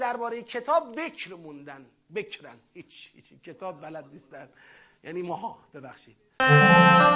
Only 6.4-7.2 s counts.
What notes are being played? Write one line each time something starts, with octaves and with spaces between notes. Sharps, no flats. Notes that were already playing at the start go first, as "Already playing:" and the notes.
Already playing: C4
D3
G3
F3
D4